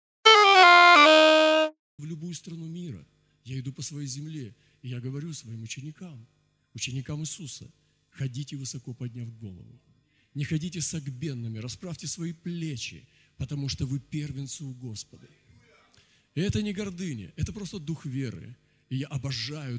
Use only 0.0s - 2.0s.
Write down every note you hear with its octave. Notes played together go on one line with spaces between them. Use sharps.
A4
G#4
G4
F#4
F4
D4
D#4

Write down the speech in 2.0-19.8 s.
в любую страну мира. Я иду по своей земле, и я говорю своим ученикам, ученикам Иисуса, ходите высоко подняв голову. Не ходите согбенными, расправьте свои плечи, потому что вы первенцы у Господа. И это не гордыня, это просто дух веры. И я обожаю